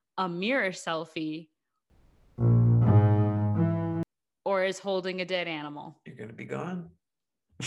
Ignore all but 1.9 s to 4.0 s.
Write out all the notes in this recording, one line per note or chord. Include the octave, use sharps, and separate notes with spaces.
A#1
G#2
E3